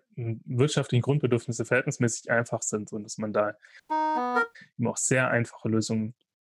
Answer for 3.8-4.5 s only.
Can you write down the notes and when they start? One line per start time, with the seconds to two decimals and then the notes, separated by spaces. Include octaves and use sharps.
3.90 D#4
4.16 B3
4.36 A#4